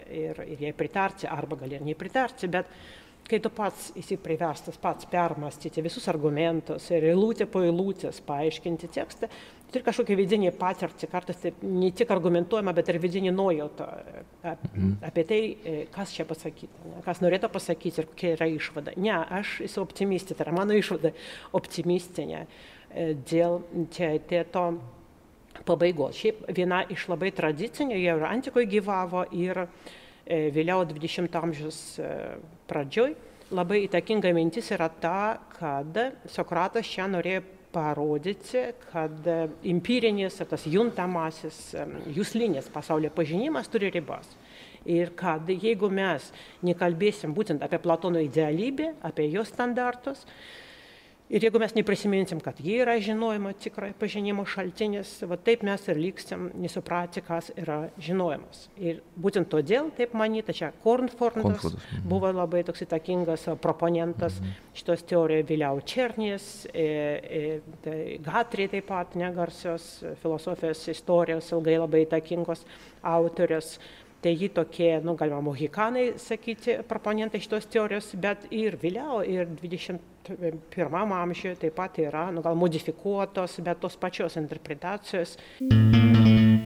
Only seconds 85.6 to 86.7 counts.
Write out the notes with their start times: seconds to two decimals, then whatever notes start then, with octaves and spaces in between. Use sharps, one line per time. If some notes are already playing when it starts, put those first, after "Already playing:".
Already playing: C4
85.70 A2
85.93 A2 A#3
86.14 A2
86.25 A3
86.37 A2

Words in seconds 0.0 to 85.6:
ir, ir jai pritarti, arba gali nepritarti, bet kai tu pats esi priverstas pats permastyti visus argumentus ir eilutė po eilutės paaiškinti tekstą, turi kažkokią vidinį patirtį, kartais taip ne tik argumentuojama, bet ir vidinį nuojautą mhm. apie tai, e, kas čia pasakyta, ne, kas norėtų pasakyti ir kokia yra išvada. Ne, aš esu optimistė, tai yra mano išvada optimistinė e, dėl teateto pabaigos. Šiaip viena iš labai tradicinių, jau ir antikoje gyvavo ir E, vėliau 20 amžiaus e, pradžioj labai įtakinga mintis yra ta, kad Sokratas čia norėjo parodyti, kad empirinis, tas juntamasis, e, jūslinis pasaulio pažinimas turi ribas. Ir kad jeigu mes nekalbėsim būtent apie Platono idealybę, apie jo standartus, Ir jeigu mes neprisiminsim, kad jie yra žinojimo tikrai pažinimo šaltinis, va taip mes ir liksim nesupratę, kas yra žinojimas. Ir būtent todėl, taip manyta, čia Kornfordas mhm. buvo labai toks įtakingas proponentas mhm. šitos teorijos, vėliau Černės, e, e, tai Gatrė taip pat negarsios filosofijos istorijos, ilgai labai įtakingos autorius. Tai jį tokie, nu, galima mohikanai sakyti, proponentai šitos teorijos, bet ir vėliau, ir 21 amžiuje taip pat yra, nu, gal modifikuotos, bet tos pačios interpretacijos